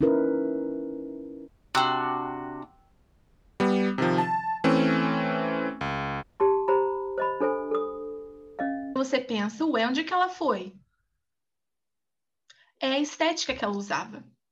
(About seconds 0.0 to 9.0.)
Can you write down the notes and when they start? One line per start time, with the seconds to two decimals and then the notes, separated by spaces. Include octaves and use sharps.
0.01 C#4 D#4 E4 A#4 B4
1.75 C3 D4 F#4 G5 E6 F#6
3.60 G3 B3
3.98 C3 D#3 F3
4.18 A5
4.64 E3 A3 C4 C#4
5.81 C#2
6.40 G4 A5 C6
6.68 G4 C5 A#5 B5
7.18 C5 D#5 B5
7.40 D4 A4 C5 G#5
7.71 A4 D#6
8.59 C#4 D#5 F5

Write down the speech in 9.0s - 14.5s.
você pensa, ué, onde é que ela foi? É a estética que ela usava,